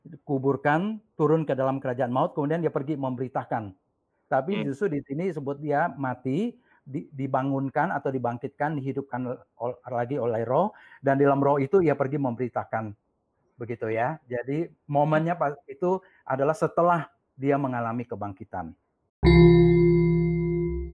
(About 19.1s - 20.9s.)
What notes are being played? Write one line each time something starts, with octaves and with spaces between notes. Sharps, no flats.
C2 E3 F4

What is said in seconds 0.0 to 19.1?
kuburkan, turun ke dalam kerajaan maut, kemudian dia pergi memberitakan. Tapi hmm. justru di sini sebut dia mati, dibangunkan atau dibangkitkan, dihidupkan lagi oleh roh, dan dalam roh itu ia pergi memberitakan. Begitu ya. Jadi momennya itu adalah setelah dia mengalami kebangkitan.